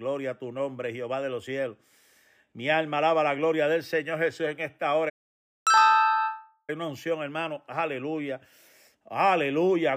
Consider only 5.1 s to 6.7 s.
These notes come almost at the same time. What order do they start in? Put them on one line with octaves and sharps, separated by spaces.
E6 G6 A5 D#6